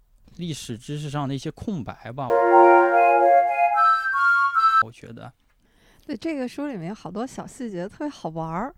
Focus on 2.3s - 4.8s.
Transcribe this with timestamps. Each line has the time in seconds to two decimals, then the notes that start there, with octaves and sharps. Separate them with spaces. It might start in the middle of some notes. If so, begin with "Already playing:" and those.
Already playing: F4 A#4 C#5
2.51 G5 A#5
2.92 F5 G#5
3.19 C#5 F5
3.46 F5 G#5
3.74 E6 G6
4.14 C#6 F6
4.54 E6 G6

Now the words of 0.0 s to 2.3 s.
历史知识上的一些空白吧？